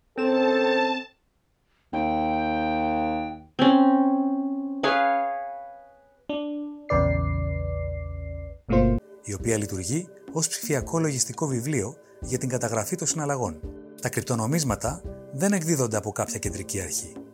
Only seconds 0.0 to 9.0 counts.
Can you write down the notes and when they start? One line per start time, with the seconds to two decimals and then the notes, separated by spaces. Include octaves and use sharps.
0.18 D#3 C4 C#4 A4 C5 A5 E7
1.93 D#2 G5
3.59 C4 C#4
4.83 G#4 B4 C#5 F5
6.29 D4
6.89 A#1 E2 C#3 B4 D5 C7
8.69 G1 B2 A3 A#3 F4 C5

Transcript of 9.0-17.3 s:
η οποία λειτουργεί ως ψηφιακό λογιστικό βιβλίο για την καταγραφή των συναλλαγών. Τα κρυπτονομίσματα δεν εκδίδονται από κάποια κεντρική αρχή